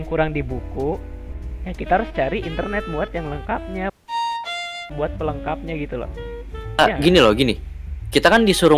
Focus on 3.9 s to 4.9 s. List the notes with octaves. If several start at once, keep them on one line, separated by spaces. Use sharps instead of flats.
A#5
F5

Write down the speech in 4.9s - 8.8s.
buat pelengkapnya gitu loh. Ah, Iya. gini loh gini kita kan disuruh